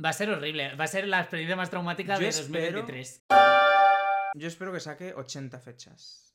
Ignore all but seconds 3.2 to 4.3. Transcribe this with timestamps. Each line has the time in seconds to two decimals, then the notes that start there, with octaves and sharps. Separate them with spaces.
3.30 D5 G5 F6 G6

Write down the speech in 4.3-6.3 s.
yo espero que saque 80 fechas.